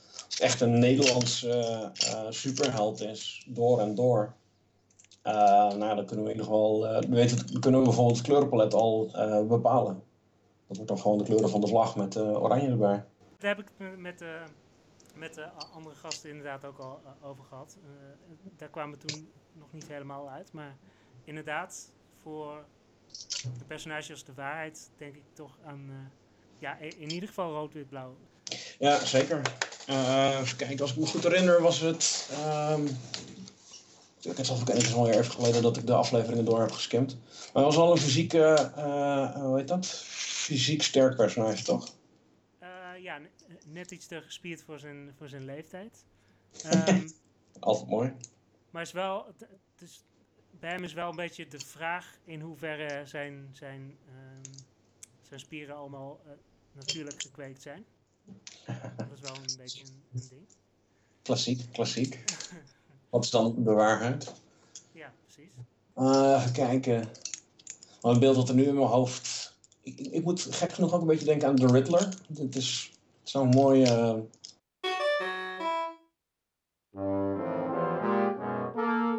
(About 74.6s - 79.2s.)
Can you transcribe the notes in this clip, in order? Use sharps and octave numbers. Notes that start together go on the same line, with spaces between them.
F#4
D5
F#3
E4
G2
F2 A2 D#3 E3 C4
A1 E2 F3 F4 G4 C5
A#2 G#3 G4
B1 F#2 B2 G#3 C#4
A#3 A4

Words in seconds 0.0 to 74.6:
echt een Nederlandse superheld is, door en door. Nou, dan kunnen we in ieder geval, weten, kunnen we bijvoorbeeld het kleurenpalet al bepalen. Dat wordt dan gewoon de kleuren van de vlag met oranje erbij. Daar heb ik het met, met de andere gasten inderdaad ook al over gehad. daar kwamen we toen nog niet helemaal uit, maar inderdaad, voor de personages de waarheid denk ik toch aan, ja, in ieder geval rood-wit-blauw. Ja, zeker. Uh, kijken, als ik me goed herinner was het... Um, het is al even geleden dat ik de afleveringen door heb geskimd. Maar het was al een fysieke, uh, hoe heet dat? Fysiek sterk personage, toch? Uh, ja, net iets te gespierd voor zijn, voor zijn leeftijd. Um, Altijd mooi. Maar is wel, het is, bij hem is wel een beetje de vraag in hoeverre zijn, zijn, um, zijn spieren allemaal natuurlijk gekweekt zijn. Dat is wel een beetje een, een ding. Klassiek, klassiek. Wat is dan de waarheid? Ja, precies. Uh, even kijken. het beeld dat er nu in mijn hoofd... Ik, ik, moet gek genoeg ook een beetje denken aan The Riddler. Het is, zo'n mooie uh,